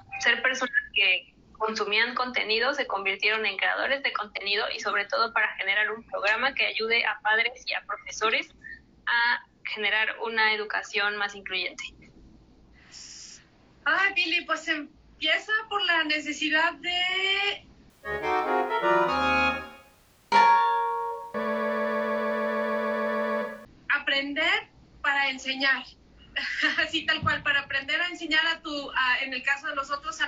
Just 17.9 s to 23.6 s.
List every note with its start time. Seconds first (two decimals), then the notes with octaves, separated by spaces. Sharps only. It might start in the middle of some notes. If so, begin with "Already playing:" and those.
18.04 D2 G#3 C#5 D#5
18.22 D#4 F#4 A4 G5 C6 D6
18.45 C4 F4 F#4 G#4 A#4
18.69 A4 A#4 E5
18.82 E3 F#3 F4 B4 D5 A#5
19.08 D#2 C4 G#5 C#6 D#6 F6
20.32 A#4 C#5 A5
21.34 A3 B4 C#5 D5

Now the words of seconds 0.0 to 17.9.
ser personas que consumían contenido se convirtieron en creadores de contenido y sobre todo para generar un programa que ayude a padres y a profesores a generar una educación más incluyente? Ay, Billy, pues empieza por la necesidad de